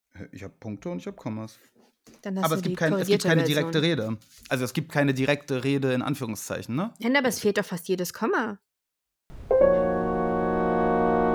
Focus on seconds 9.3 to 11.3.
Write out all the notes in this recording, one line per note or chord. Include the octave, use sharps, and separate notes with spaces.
C5
F3 A#3 D#4 F#4 C#5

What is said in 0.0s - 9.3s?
Ich habe Punkte und ich habe Kommas. Aber es gibt, kein, es gibt keine Version. direkte Rede. Also es gibt keine direkte Rede in Anführungszeichen, ne? Nein, aber es fehlt doch fast jedes Komma.